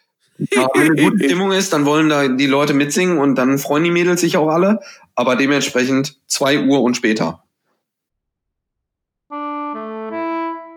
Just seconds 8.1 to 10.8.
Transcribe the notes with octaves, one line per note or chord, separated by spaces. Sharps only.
D4
A3
E4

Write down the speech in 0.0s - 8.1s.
ja, wenn eine gute Stimmung ist, dann wollen da die Leute mitsingen und dann freuen die Mädels sich auch alle, aber dementsprechend zwei Uhr und später.